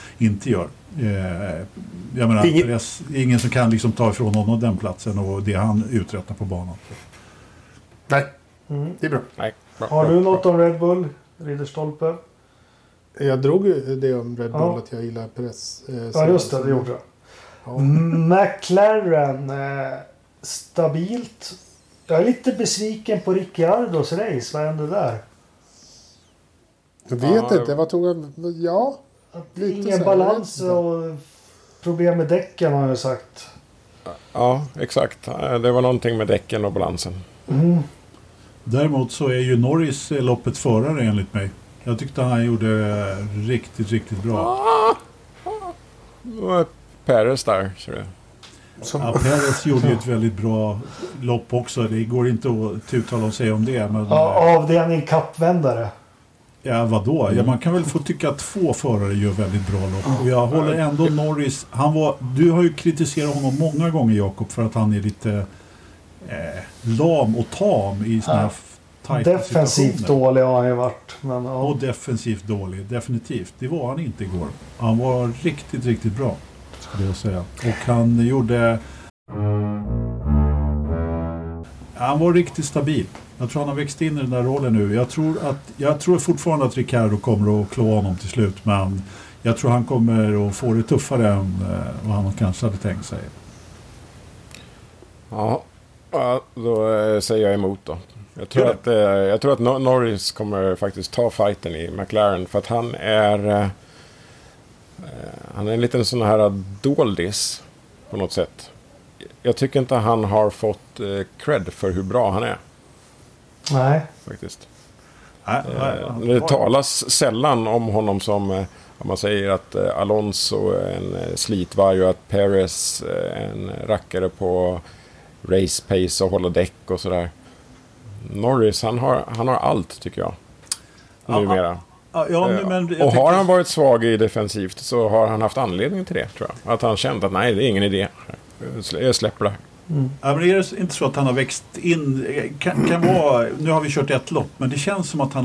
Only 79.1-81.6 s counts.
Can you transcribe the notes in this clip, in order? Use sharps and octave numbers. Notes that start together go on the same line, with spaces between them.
G#2
A#1
D2
E2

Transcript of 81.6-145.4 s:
Han var riktigt stabil. Jag tror han har växt in i den där rollen nu. Jag tror, att, jag tror fortfarande att Ricardo kommer att klå honom till slut. Men jag tror han kommer att få det tuffare än eh, vad han kanske hade tänkt sig. Ja, då eh, säger jag emot då. Jag tror, det. att, eh, jag tror att Nor- Norris kommer faktiskt ta fighten i McLaren. För att han är... Han är en liten sån här doldis på något sätt. Jag tycker inte han har fått eh, cred för hur bra han är Nej. faktiskt. Nej, nej, Eh, han- Det talas sällan om honom som... eh, Om man säger att eh, Alonso är en slitvarg och att Perez är en rackare på race pace och hålla däck och sådär. Norris, han har, han har allt tycker jag. Ja, Numera. Ja, ja, men jag och har han varit svag i defensivt så har han haft anledning till det tror jag. Att han känt att nej, det är ingen idé. Jag slä- Jag släpper det. Ja, men är det inte så att han har växt in? Kan, kan vara, nu har vi kört ett lopp, men det känns som att han